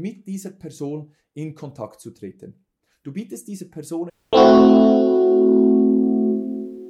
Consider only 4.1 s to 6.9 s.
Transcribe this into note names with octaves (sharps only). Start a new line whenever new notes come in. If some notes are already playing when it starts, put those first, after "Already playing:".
A3 C4 E4 F#4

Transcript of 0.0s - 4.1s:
mit dieser Person in Kontakt zu treten. Du bietest dieser Person